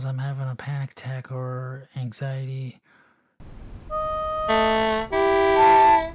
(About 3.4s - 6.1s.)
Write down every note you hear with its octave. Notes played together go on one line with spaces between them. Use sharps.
D#5
A3
E4 G4
A5